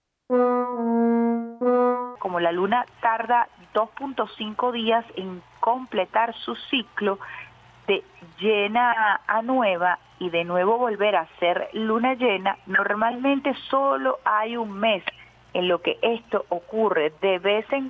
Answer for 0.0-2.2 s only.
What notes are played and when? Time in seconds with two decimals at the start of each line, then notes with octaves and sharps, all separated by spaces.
0.30 B3
0.74 A#3
1.61 B3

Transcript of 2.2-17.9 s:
como la luna tarda 2.5 días en completar su ciclo de llena a nueva y de nuevo volver a ser luna llena, normalmente solo hay un mes en lo que esto ocurre. De vez en